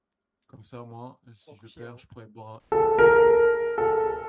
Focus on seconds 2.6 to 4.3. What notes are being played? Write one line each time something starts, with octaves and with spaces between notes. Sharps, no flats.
A4
A#4
A4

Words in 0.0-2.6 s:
Comme ça, au moins, si Pour je perds, je pourrais boire un...